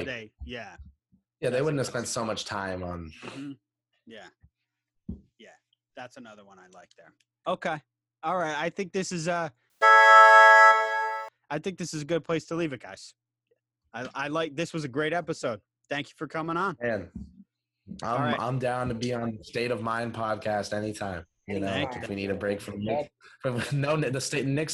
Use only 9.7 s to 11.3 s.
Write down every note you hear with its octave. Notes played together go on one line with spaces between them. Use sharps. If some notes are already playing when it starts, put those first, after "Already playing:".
A4 C#5 E5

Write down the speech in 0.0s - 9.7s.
did they? Yeah. yeah, they wouldn't have spent so much time on. Mhm. Yeah. Yeah. That's another one I like there. Okay. All right. I think this is uh